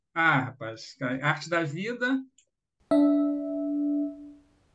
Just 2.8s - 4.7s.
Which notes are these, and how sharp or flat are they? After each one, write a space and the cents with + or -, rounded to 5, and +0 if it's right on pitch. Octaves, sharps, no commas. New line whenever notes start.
D4 -20 E5 -10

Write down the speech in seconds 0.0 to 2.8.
Ah, rapaz, a Arte da Vida